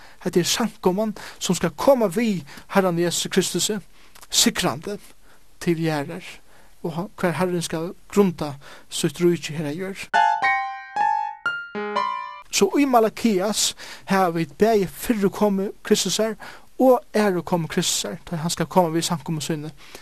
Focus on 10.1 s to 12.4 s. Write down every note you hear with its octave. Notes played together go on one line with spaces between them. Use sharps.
F5 G#5 A5 F#6
G5 C6 A#6 C#7
G#5 A5
F6
G#3
D5 B5 C6